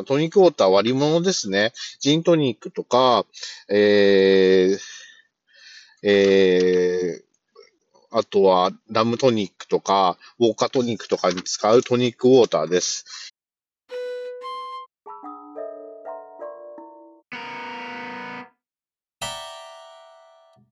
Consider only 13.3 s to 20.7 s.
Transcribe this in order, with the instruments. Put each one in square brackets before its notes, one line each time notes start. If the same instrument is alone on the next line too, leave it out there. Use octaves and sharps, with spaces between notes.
[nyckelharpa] B4
C6
[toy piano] G#4 A5 B5 E6
D4 F#5 D#6
A4 A#4 C#5 D#5 E5
B4 E5 F#5 A#5 C6
F4 A#4 D5 C6 C#6
E4
[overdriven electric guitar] B3 A#4
[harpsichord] D5 E5 F#5 G5 A#5 B5